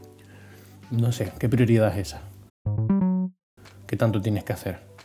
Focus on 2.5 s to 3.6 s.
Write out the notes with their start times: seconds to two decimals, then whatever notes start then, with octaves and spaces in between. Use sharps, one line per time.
2.66 G#2
2.78 A2
2.89 G3
3.01 F#3